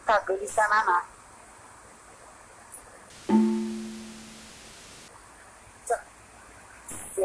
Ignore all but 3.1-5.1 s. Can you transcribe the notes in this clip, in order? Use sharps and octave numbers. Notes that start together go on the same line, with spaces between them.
A3 F4